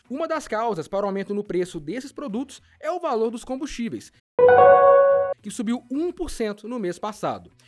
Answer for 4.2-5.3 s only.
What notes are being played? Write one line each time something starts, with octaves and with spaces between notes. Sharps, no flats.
B4
F#5
C#5